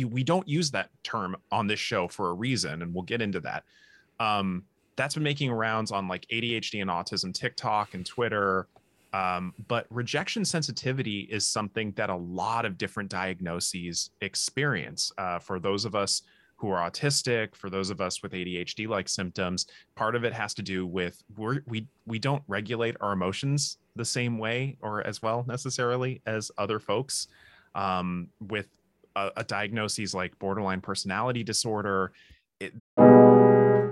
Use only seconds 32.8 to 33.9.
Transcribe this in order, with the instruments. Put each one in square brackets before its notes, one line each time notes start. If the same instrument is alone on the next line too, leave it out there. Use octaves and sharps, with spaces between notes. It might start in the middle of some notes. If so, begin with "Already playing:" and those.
[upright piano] B2 G3 G#3 B3 D#4